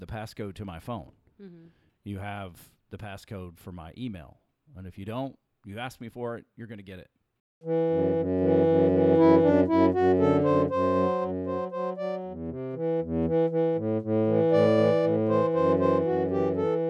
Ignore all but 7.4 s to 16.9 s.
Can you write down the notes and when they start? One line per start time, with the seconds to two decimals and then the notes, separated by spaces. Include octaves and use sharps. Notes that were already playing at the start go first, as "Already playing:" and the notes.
7.64 E3
7.90 F#2
8.16 F#2
8.40 E3
8.66 F#2
8.91 E3
9.18 F#2 E4
9.42 F#2 D4
9.68 F#2 E4
9.94 F#2 F#4
10.19 D3 A4
10.44 F#2 C5
10.70 F#2 C5
10.95 F#3
11.21 F#2
11.47 F#3 C5
11.72 F#3 C5
11.97 F#3 D5
12.23 E2
12.48 C3
12.73 E3
12.99 E2
13.25 E3
13.50 E3
13.75 A2
14.02 A2
14.27 E3
14.52 A2 D5
14.77 E3
15.03 A2
15.29 E3 C5
15.54 F#2 C5
15.79 E3 C5
16.05 F#2 F#4
16.30 E3 G4
16.56 E3 A4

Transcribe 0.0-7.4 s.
the passcode to my phone. Mm-hmm. You have the passcode for my email. And if you don't, you ask me for it, you're going to get it